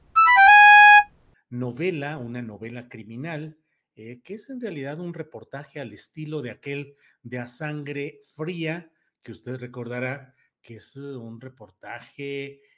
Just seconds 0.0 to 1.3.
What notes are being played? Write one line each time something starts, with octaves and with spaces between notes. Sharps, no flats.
E6
B5
G5
G#5